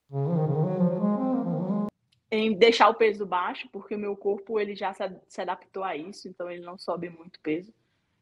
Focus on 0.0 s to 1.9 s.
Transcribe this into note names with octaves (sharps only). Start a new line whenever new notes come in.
C#3
F3
D#3
C#3
D#3
F#3
F3
F#3
G#3
C4
A#3
F3
D#3
F#3
G#3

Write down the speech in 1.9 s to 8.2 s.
em deixar o peso baixo, porque o meu corpo ele já se, adaptou a isso, então ele não sobe muito peso.